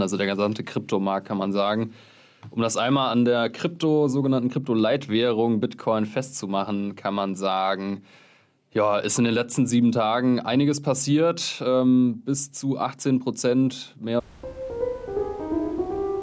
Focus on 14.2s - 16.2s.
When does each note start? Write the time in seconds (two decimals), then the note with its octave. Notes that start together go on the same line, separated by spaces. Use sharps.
14.43 C5
14.70 A#4
14.80 B4
15.08 G4
15.17 G#4
15.39 D#4
15.52 E4
15.65 F4
15.78 F#4
15.90 G4